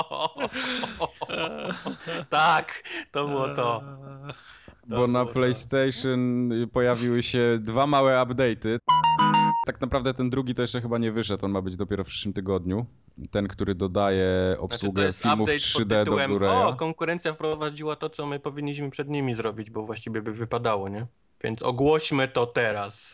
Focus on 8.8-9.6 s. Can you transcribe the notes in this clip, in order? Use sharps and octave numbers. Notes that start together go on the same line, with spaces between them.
D#2 B5
A#5
D#3 G#3 B3 D#4 B5
A#5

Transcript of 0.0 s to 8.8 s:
tak, to było to. Bo na to. PlayStation pojawiły się dwa małe update'y.